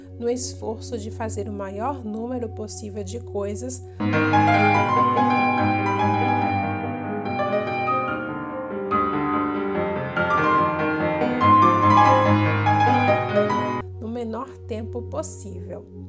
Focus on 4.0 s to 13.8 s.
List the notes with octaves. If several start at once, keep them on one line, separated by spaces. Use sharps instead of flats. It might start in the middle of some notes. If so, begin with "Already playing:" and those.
Already playing: G#2 B3
D#3
G#2 G#5
F5
G#3 G5
B2 B5
C6
B3
B3 G#5
G5
B2
G#2 G5
G3
B5
G#2 G#5
G5
B3
G#5
G2 G5
D#3
B3
G#3
B2 G5
D5
G#3
D#5
B2 G5
C4 D#6
D#2 F6
D3
C4
G3
D2 D#6
D3
D2
G3
F2
C3
F2 F6
D6
D#3
C6
F2
D#3
F2
B3
G#2 C6
F3 D6
G#2 C6
B5
G#5
C4 B5
G#2
D#3
G#2 G#5
G#5
B3
G5
B2 D#5
G#3
D#5
B2 B5